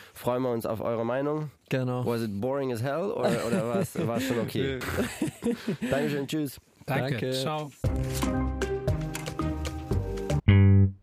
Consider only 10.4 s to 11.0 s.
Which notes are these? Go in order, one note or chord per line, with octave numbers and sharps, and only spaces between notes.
G2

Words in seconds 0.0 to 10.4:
freuen wir uns auf eure Meinung. Genau. Was it boring as hell oder, oder war es schon okay? Dankeschön, tschüss. Danke. Danke. Ciao.